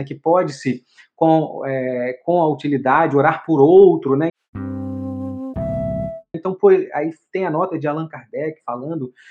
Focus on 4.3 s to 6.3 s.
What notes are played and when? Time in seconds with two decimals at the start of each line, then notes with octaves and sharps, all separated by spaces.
4.55 G2 C4
5.56 D1 B1 G#2 E5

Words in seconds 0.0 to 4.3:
que pode-se, com, é, com a utilidade, orar por outro, né?